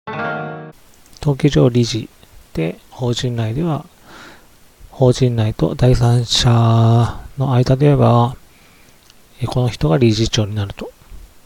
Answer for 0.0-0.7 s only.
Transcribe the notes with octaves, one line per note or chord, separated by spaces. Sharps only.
A3
D#3
A#3
F#3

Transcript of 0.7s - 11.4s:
登記上理事で法人内では、法人内と第三者の間では、この人が理事長になると。